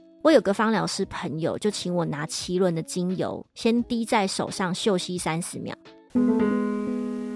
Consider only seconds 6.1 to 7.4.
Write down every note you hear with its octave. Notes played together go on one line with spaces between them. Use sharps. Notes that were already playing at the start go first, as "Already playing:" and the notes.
G#3 B3
A3
G#3
B3
B3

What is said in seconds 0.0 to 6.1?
我有个芳疗师朋友，就请我拿奇轮的精油，先滴在手上嗅吸三十秒，